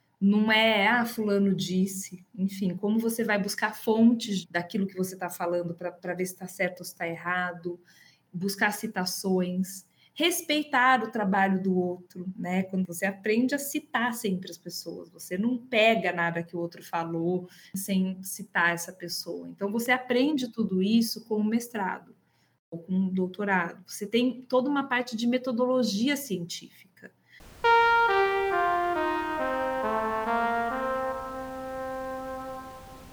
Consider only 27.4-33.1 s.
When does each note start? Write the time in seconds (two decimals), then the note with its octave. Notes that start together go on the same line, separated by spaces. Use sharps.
27.65 A#4
28.08 G4
28.52 F4
28.96 D#4
29.40 C4
29.83 A3
30.27 A#3
30.71 C4
31.14 C4